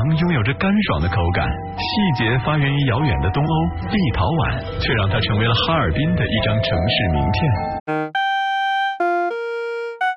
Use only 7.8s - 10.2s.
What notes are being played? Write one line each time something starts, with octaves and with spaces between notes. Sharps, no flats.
D#3
G5
F4
A#4
F#5